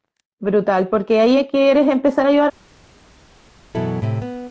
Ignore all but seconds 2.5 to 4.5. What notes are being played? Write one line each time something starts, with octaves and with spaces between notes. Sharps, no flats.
F#2 B2 E3 F#3 E4 A4
A2 C3 C4
B3